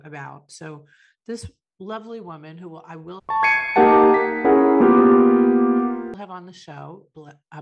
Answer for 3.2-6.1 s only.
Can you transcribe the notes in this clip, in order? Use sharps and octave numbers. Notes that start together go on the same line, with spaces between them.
A5 C#6
G#6 C7 C#7 D#7
A#3 D#4 G4 A#4 F#5 A5
B6
C#4 E4 G#4 A#4 F#5
A#3 B3 F4 G4